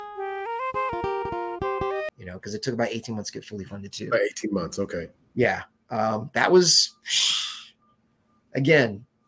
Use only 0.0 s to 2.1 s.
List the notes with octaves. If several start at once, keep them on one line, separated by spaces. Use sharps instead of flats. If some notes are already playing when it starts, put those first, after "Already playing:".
Already playing: G#4
G4
A#4
C5
G#4 C5
F4 A#4
G4
G4
F4
G4 C5
G4
D#5